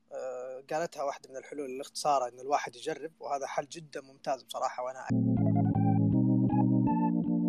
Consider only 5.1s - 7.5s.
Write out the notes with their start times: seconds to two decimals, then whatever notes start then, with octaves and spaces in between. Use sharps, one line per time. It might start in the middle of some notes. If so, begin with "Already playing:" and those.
Already playing: A#2 F#3 A3 C4
5.37 A2 E3 G#3 C#4 F5
5.46 E5
5.55 F5
5.65 F#5
5.75 A2 E3 G#3 C#4 G5
6.11 B2 G3 C4 D#4
6.49 B2 G3 C4 D#4 G#5
6.87 F3 A#3 D4 A5
7.24 F3 A#3 D4